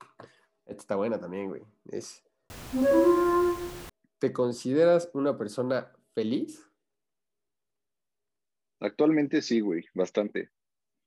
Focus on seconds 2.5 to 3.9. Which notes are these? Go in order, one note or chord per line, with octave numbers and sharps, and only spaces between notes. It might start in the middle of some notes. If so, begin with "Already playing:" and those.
C4
C#5
E4
F4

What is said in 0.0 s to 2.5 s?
Esta está buena también, güey. Es,